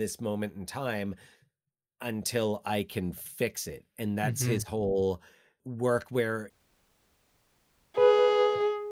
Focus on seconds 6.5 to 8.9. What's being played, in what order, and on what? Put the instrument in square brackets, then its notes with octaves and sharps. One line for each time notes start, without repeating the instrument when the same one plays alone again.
[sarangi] G#4 [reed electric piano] B4